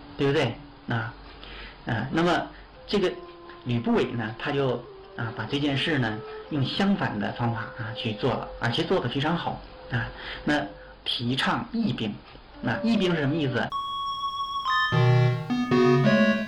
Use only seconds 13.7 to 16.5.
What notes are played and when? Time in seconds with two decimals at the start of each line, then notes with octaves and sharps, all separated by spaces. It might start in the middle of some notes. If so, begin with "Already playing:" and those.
13.72 C#6
14.65 C6 D#6 A6
14.92 B2 D#3
15.50 B3
15.71 C#3 B3 F#4
16.04 G#3 A3 C#5